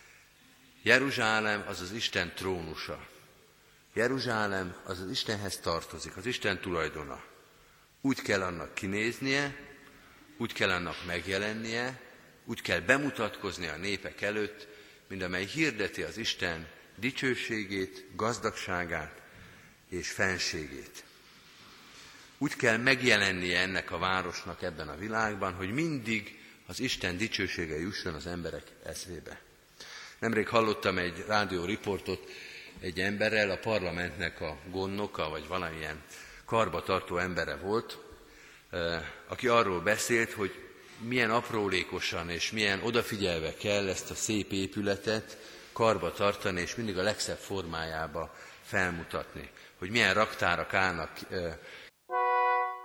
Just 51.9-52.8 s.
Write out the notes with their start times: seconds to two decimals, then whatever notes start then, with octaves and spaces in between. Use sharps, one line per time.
52.11 F#4 B4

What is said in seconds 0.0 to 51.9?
Jeruzsálem az az Isten trónusa. Jeruzsálem az az Istenhez tartozik, az Isten tulajdona. Úgy kell annak kinéznie, úgy kell annak megjelennie, úgy kell bemutatkozni a népek előtt, mint amely hirdeti az Isten dicsőségét, gazdagságát és fenségét. Úgy kell megjelennie ennek a városnak ebben a világban, hogy mindig az Isten dicsősége jusson az emberek eszébe. Nemrég hallottam egy rádió riportot egy emberrel, a parlamentnek a gondnoka, vagy valamilyen karbatartó embere volt, aki arról beszélt, hogy milyen aprólékosan és milyen odafigyelve kell ezt a szép épületet karba tartani, és mindig a legszebb formájába felmutatni. Hogy milyen raktárak állnak